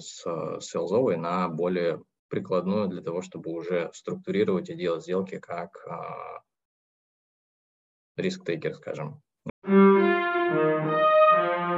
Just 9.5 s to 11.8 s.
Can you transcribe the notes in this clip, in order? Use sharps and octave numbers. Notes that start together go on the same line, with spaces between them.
G3
F4
D#3
D#5
F3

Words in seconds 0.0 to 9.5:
с селзовой на более прикладную, для того, чтобы уже структурировать и делать сделки как а, риск-тейкер, скажем. В